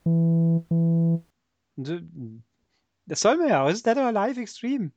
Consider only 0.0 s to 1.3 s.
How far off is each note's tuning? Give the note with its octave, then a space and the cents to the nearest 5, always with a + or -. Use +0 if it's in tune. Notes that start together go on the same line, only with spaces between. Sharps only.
E3 +10
E3 +15